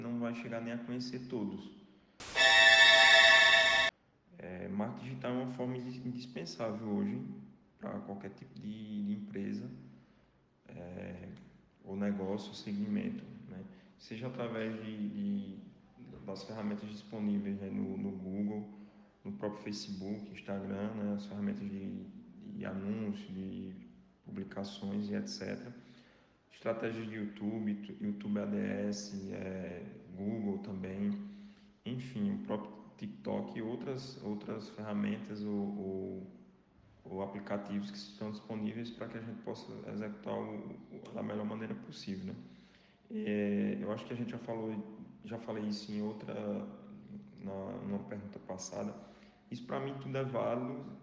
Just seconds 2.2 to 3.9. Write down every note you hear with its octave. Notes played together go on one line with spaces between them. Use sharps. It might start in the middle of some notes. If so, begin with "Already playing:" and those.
E5 G5 A#5 C#6 A6 A#6